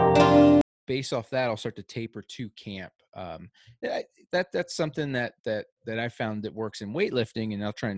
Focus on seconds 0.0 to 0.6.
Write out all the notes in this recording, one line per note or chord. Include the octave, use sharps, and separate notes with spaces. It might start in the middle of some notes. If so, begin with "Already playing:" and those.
Already playing: F2 C3 A#3 G4
D4 F4